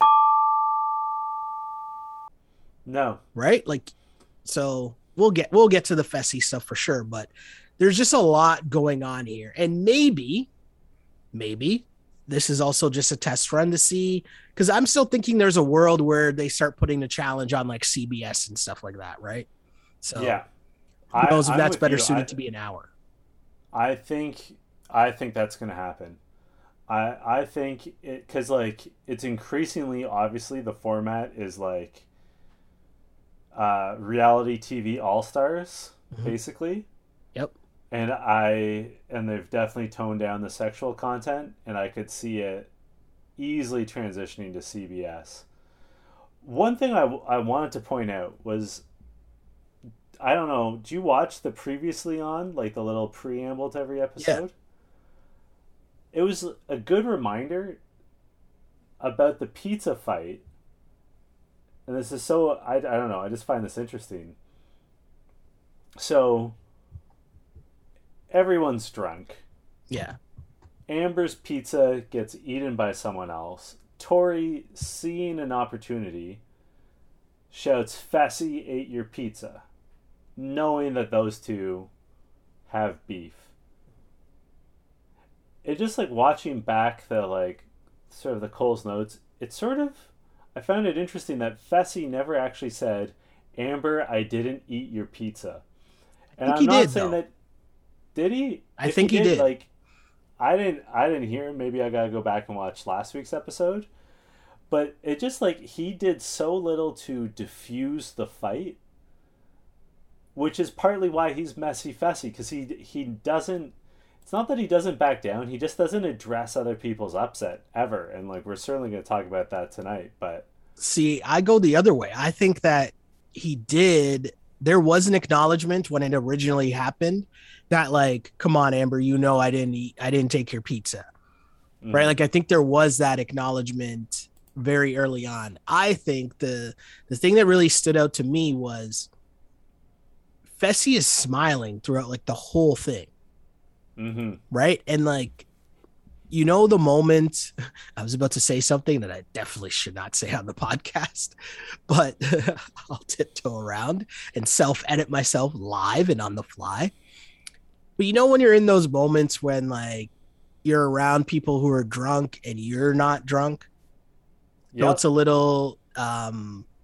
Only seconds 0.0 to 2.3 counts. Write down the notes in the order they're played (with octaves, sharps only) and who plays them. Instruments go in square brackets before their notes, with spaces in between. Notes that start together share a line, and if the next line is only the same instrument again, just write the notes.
[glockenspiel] A5 D6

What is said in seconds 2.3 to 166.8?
No. right? Like so we'll get we'll get to the Fessy stuff for sure, but there's just a lot going on here. And maybe maybe this is also just a test run to see because I'm still thinking there's a world where they start putting the challenge on like CBS and stuff like that, right? So yeah. who knows if I'm that's better you. suited I, to be an hour. I think I think that's gonna happen. I I think it because like it's increasingly obviously the format is like uh, reality TV all stars Mhm. basically, Yep. and I and they've definitely toned down the sexual content, and I could see it easily transitioning to CBS. One thing I, I wanted to point out was I don't know, do you watch the previously on, like the little preamble to every episode? It was a good reminder about the pizza fight. And this is so, I, I don't know, I just find this interesting. So, everyone's drunk. Yeah. Amber's pizza gets eaten by someone else. Tori, seeing an opportunity, shouts, Fessy ate your pizza, knowing that those two have beef. It just like watching back the like sort of the Cole's notes, it's sort of I found it interesting that Fessy never actually said, Amber, I didn't eat your pizza. And think I'm he not did, saying though. that did he? I If think he did. Like I didn't I didn't hear him. Maybe I gotta go back and watch last week's episode. But it just like he did so little to diffuse the fight. Which is partly why he's messy fessy, because he he doesn't it's not that he doesn't back down, he just doesn't address other people's upset ever. And like we're certainly gonna talk about that tonight, but See, I go the other way. I think that he did. There was an acknowledgement when it originally happened that, like, come on, Amber, you know, I didn't eat, I didn't take your pizza, mm, right? Like, I think there was that acknowledgement very early on. I think the the thing that really stood out to me was Fessy is smiling throughout like the whole thing, mm-hmm. right? And like, you know, the moment I was about to say something that I definitely should not say on the podcast, but I'll tiptoe around and self edit myself live and on the fly. But you know, when you're in those moments when like you're around people who are drunk and you're not drunk, so Yep. it's a little um,